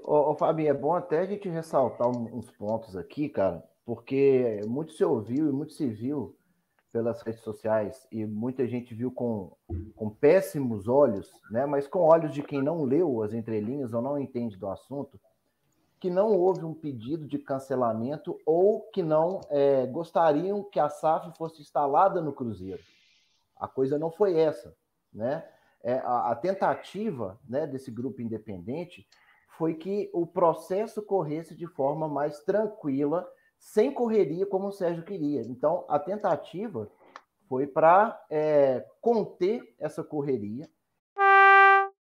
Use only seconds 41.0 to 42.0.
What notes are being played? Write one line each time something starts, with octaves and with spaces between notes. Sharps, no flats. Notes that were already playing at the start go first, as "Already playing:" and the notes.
G4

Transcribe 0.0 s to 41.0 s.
Ô, ô Fabinho, é bom até a gente ressaltar uns pontos aqui, cara, porque muito se ouviu e muito se viu pelas redes sociais e muita gente viu com, com péssimos olhos, né? Mas com olhos de quem não leu as entrelinhas ou não entende do assunto, que não houve um pedido de cancelamento ou que não é, gostariam que a SAF fosse instalada no Cruzeiro. A coisa não foi essa, né? É, a, a tentativa né, desse grupo independente foi que o processo corresse de forma mais tranquila sem correria como o Sérgio queria. Então, a tentativa foi para é, conter essa correria.